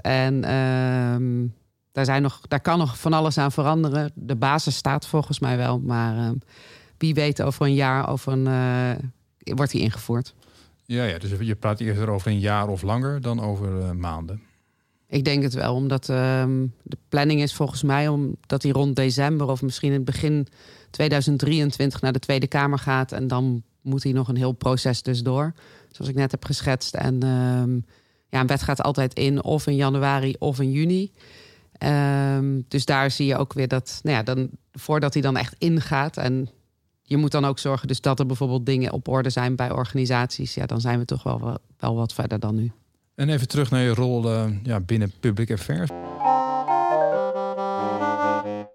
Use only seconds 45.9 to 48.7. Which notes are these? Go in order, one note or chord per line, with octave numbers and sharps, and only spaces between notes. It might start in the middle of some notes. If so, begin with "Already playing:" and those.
Already playing: F2
D3
G#5
C4 G5 A#5
D3
F4 G5 A#5
D#3 D#5
D5
G3 C5
G3
G3
G#2
D4
G#2
G#2